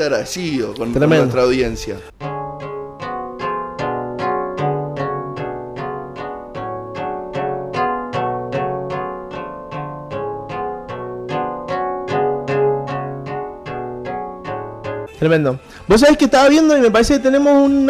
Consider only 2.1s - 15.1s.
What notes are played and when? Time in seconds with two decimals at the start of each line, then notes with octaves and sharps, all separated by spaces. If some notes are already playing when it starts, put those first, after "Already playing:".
2.20 D3 G#3 C#4 G#4
2.60 G#3 C#4 G#4
3.00 F3 B3 F#4
3.39 F3 A3 F4 G#4
3.79 B2 G#3 D4 F4
4.19 F#3 C#4 F4 G#4
4.57 D3 G#3 B3
4.96 C#3 F#3 C#4 F#4
5.36 B2 A3 D4 G#4
5.76 C#3 F#3 B3 F4
6.16 G#3 B3 D4 F#4
6.55 A2 F#3 C#4
6.95 F#3 A3 D4 G#4
7.33 C#3 F#3 A3 D4
7.73 G#3 B3 F4 G#4
8.13 B2 F#3 A3
8.52 C#3 F#3 A3
8.90 F#3 B3 F4 G#4
9.31 F3 A3 D4
9.71 D3 F3 A3
10.11 A2 G#3 C#4
10.49 F3 G#3 B3 F4
10.89 B2 F#3 A3
11.29 F3 B3 D4 G#4
11.68 F#3 C#4 F#4
12.08 C#3 G#3 B3 D4 G#4
12.48 C#3 G#3 D4 G#4
12.87 C#3 G#3 C#4 F#4
13.26 G#3 D4 F#4
13.66 B2 A3 D4 G#4
14.05 F#3 C#4 G#4
14.44 A2 G#3 D4 F#4
14.84 A2 G#3 D4 G#4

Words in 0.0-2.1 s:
agradecido con, con nuestra audiencia.